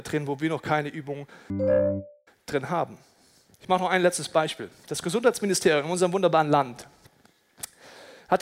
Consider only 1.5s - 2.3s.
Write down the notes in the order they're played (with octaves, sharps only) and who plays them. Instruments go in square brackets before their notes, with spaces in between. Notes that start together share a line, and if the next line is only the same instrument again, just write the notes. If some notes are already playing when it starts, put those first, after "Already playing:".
Already playing: [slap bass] G2 G3 D4
[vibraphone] C5
D5